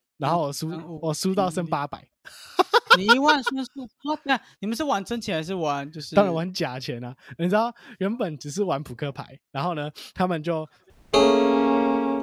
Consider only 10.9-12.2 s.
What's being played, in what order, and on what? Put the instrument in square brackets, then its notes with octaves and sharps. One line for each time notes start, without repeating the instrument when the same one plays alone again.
[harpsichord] A3 G#4 C#5 [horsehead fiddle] A#3 C#4